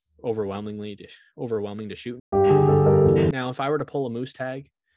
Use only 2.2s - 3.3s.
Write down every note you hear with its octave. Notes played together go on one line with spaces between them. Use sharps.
G2 G4
D3 G#4
G2 A4
G2 A#4
E2 A4